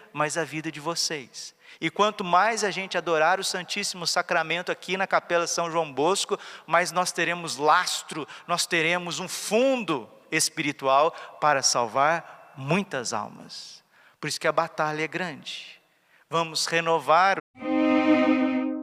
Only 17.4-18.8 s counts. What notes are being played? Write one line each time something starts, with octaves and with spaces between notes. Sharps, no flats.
C4 D#4